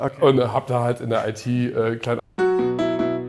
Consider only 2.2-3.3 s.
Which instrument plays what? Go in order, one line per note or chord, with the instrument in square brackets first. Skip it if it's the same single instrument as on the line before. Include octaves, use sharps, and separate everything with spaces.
[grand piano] F#3 F#4
B2
F#3 E4
B2 E4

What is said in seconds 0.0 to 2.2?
okay. Und äh, habe da halt in der IT äh, klein